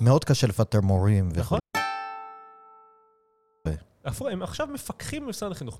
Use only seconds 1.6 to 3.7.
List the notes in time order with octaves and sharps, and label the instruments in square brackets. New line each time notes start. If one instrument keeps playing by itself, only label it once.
[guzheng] A4 G5